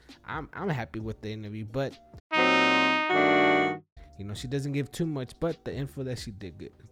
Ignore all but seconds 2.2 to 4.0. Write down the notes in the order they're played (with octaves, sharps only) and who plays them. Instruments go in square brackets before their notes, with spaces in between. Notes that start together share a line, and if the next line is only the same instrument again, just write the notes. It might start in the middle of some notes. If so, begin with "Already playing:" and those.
[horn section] A#2 F#3 C4 F#4 [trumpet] D#4
[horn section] G2 D#3 A3 D4 F#4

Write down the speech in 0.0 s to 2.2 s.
I'm I'm happy with the interview, but